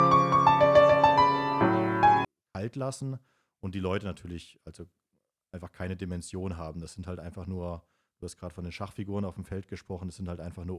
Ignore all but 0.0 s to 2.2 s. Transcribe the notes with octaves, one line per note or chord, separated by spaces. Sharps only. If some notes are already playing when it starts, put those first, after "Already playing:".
Already playing: C#3 F3 D6
C#6
C#6
A5
D5
D5
D5
A5
B5
A2 F#3
G#5